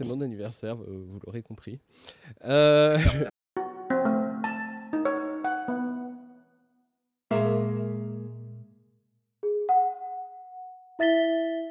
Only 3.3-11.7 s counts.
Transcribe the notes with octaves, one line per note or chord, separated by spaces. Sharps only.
F#4
C4
A3
A5
D#4
C#5
F#5
B3
A#2 G#3 A#3 E5
G#4
F#5
E4 E5 A6 B6 G7